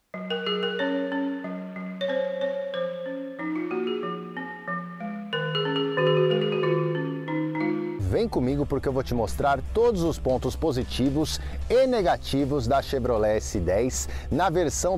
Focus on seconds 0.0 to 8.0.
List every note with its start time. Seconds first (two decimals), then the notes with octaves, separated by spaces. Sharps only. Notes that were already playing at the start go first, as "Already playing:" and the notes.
0.14 F#3
0.30 A#4
0.47 F#3 G#4
0.63 A#4
0.79 C#4 C#5
1.12 C#4
1.44 F#3
1.76 F#3
2.01 C#5
2.08 C4 C5
2.41 C4 C#5
2.74 F3 C5
3.06 C#4
3.39 F3 D#4
3.51 D#4
3.56 F4
3.71 A#3 F#4
3.87 G#4
4.03 F3
4.37 C4
4.68 F3
5.01 G#3
5.33 D#3 A#4
5.55 G#4
5.65 C#4
5.76 G#4
5.98 D#3 F#4
6.07 G#4
6.17 F#4
6.30 G#3 A#4
6.42 G#4
6.52 F#4
6.63 D#3 F4
6.95 C#4
7.28 D#3 D#4
7.55 D#4
7.60 G#3 F4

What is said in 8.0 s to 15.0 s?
vem comigo porque eu vou te mostrar todos os pontos positivos e negativos da Chevrolet S10 na versão